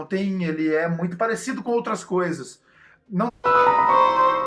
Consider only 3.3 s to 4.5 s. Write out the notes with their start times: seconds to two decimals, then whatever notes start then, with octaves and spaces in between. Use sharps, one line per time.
3.45 B4 E6
3.55 D#6
3.67 A#5
3.78 B5
3.89 C5 C#6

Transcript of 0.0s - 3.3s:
tem. Ele é muito parecido com outras coisas. Não